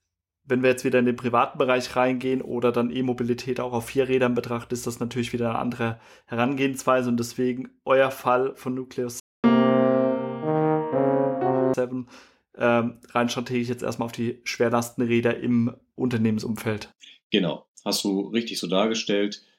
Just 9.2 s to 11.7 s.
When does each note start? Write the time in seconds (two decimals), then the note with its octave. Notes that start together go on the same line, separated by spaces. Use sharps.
9.44 C3 A#3
10.43 D#3
10.93 C#3 C4
11.41 C3 F#4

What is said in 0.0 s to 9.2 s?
wenn wir jetzt wieder in den privaten Bereich reingehen oder dann E-Mobilität auch auf vier Rädern betrachtet, ist das natürlich wieder eine andere Herangehensweise und deswegen euer Fall von Nucleus